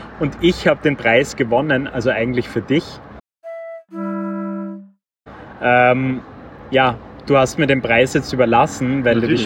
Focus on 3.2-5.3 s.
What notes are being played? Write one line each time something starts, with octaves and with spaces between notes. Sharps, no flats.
E5
G3 E4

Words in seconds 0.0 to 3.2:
und ich habe den Preis gewonnen, also eigentlich für dich.